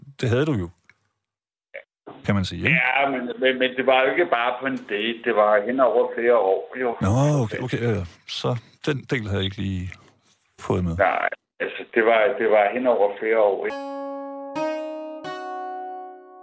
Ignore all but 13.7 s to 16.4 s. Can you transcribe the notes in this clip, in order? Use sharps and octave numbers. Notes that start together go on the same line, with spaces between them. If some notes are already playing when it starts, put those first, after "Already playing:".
Already playing: C#4
D#4
F#4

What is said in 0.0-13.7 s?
det havde du jo kan man sige. Ikke? Ja, men, men, men det var jo ikke bare på en date. Det var hen over flere år, jo. Nå, okay, okay. Så den del havde jeg ikke lige fået med. Nej, altså det var, det var hen over flere år.